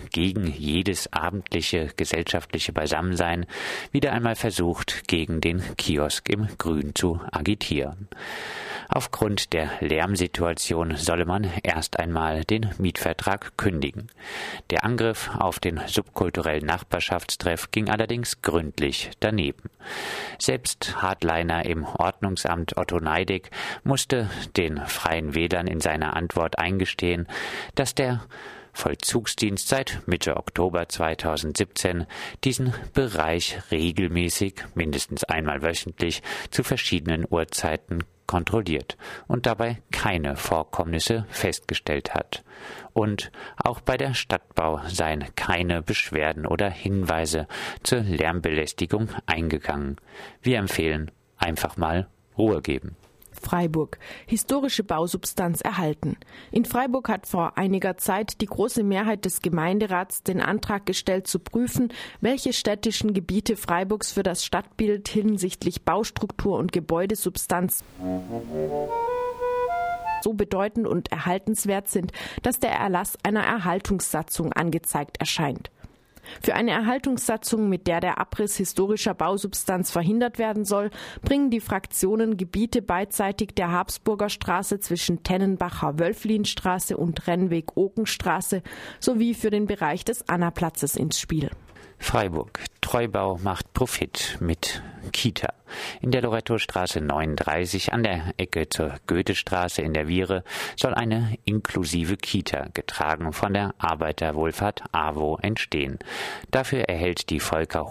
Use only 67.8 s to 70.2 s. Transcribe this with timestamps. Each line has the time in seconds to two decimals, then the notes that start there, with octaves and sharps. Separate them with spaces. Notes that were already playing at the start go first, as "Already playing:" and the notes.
67.95 F#2
68.25 A#2
68.45 D#2
68.66 D3
68.89 A#4
69.07 B4
69.41 B4
69.69 F5
70.06 A5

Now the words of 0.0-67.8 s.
gegen jedes abendliche gesellschaftliche Beisammensein wieder einmal versucht, gegen den Kiosk im Grün zu agitieren. Aufgrund der Lärmsituation solle man erst einmal den Mietvertrag kündigen. Der Angriff auf den subkulturellen Nachbarschaftstreff ging allerdings gründlich daneben. Selbst Hardliner im Ordnungsamt Otto Neidig musste den Freien Wählern in seiner Antwort eingestehen, dass der Vollzugsdienst seit Mitte Oktober 2017 diesen Bereich regelmäßig, mindestens einmal wöchentlich, zu verschiedenen Uhrzeiten kontrolliert und dabei keine Vorkommnisse festgestellt hat. Und auch bei der Stadtbau seien keine Beschwerden oder Hinweise zur Lärmbelästigung eingegangen. Wir empfehlen einfach mal Ruhe geben. Freiburg. Historische Bausubstanz erhalten. In Freiburg hat vor einiger Zeit die große Mehrheit des Gemeinderats den Antrag gestellt zu prüfen, welche städtischen Gebiete Freiburgs für das Stadtbild hinsichtlich Baustruktur und Gebäudesubstanz